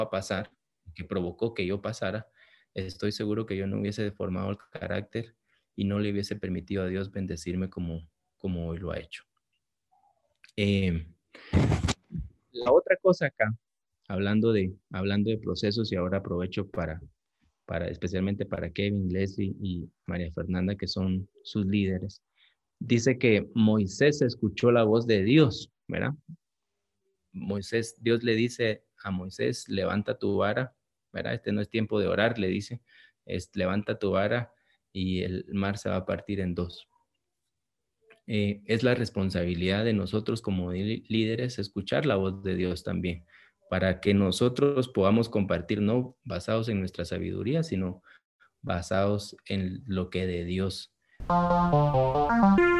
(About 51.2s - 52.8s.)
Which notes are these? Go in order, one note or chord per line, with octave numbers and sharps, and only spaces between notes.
F3
F3
D3
C3
D3
A#3
G3
F4